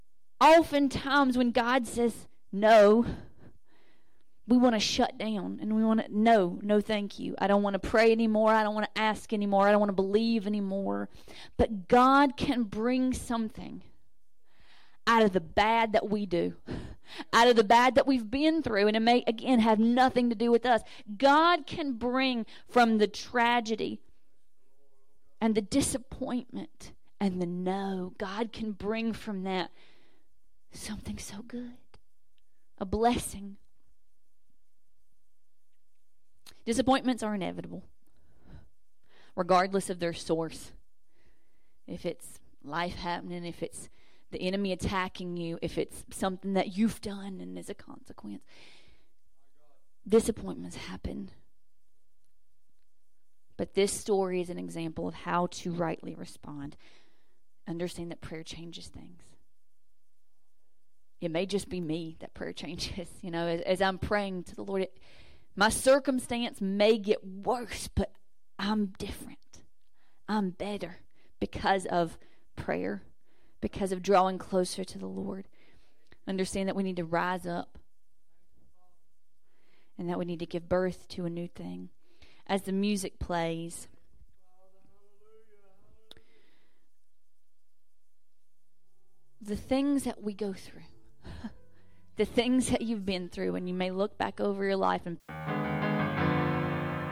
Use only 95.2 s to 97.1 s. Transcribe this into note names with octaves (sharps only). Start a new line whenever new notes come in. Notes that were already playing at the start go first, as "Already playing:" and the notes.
D#2
D3 G#3 B3
D#2
D3 G#3 B3
G1
F2 D3 F3 B3